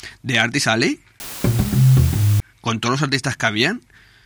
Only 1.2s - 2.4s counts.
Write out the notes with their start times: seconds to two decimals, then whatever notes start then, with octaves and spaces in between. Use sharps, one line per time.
1.44 A#2
1.59 G#3
1.73 C3
1.97 E2
2.13 G#2